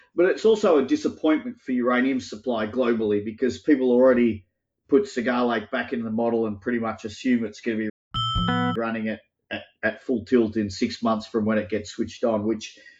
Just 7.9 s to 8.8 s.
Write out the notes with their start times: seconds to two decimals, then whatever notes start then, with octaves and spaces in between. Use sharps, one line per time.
8.14 A#2 E6 G7
8.35 A2 F3
8.48 B3